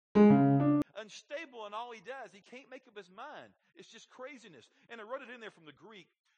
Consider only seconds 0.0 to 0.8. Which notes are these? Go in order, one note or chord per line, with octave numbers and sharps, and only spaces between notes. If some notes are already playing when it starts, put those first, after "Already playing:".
G#3
C#3
D4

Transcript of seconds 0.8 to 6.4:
Unstable in all he does. He can't make up his mind. It's just craziness. And I wrote it in there from the Greek.